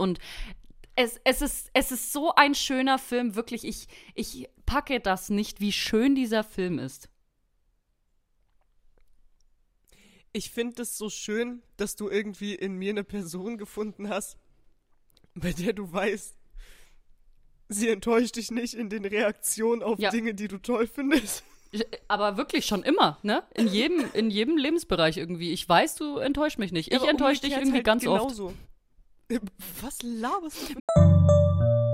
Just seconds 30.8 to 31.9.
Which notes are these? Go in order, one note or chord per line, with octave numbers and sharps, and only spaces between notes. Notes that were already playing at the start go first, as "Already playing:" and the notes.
E5
F#2 C#3 E3 D5
D5
A#2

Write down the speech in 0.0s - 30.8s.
Und es, es, ist, es ist so ein schöner Film, wirklich. Ich, ich packe das nicht, wie schön dieser Film ist. Ich finde es so schön, dass du irgendwie in mir eine Person gefunden hast, bei der du weißt, sie enttäuscht dich nicht in den Reaktionen auf Ja. Dinge, die du toll findest. Aber wirklich schon immer, ne? In jedem, in jedem Lebensbereich irgendwie. Ich weiß, du enttäuscht mich nicht. Ich Aber enttäusche dich irgendwie halt ganz oft. genauso. Äh, Was laberst du?